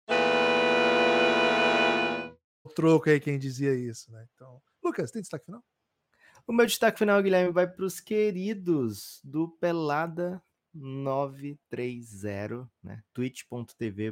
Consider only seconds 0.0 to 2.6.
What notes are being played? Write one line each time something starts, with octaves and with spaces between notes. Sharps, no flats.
E2 A#2 A3 B3 F4 B4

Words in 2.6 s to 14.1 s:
troco aí, quem dizia isso, né? Então, Lucas, tem destaque final? O meu destaque final, Guilherme, vai para os queridos do Pelada 930, né? twitch.tv